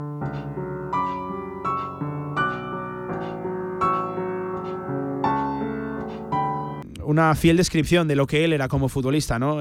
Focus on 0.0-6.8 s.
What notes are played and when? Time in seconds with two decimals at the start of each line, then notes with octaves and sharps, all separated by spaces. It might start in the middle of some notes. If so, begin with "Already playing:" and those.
Already playing: D3
0.21 C#2
0.57 F#3
0.93 F#2 B5 D6
1.29 G3
1.65 F#1 C#6 E6
2.01 D3
2.36 B1 D6 F#6
2.72 F#3
3.09 A1
3.44 F#3
3.81 A1 C#6 E6
4.17 F#3
4.52 E1
4.88 C#3
5.24 C#2 A5 C#6
5.61 A3
5.96 E1
6.32 D3 G5 B5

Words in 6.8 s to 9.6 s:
una fiel descripción de lo que él era como futbolista. ¿no?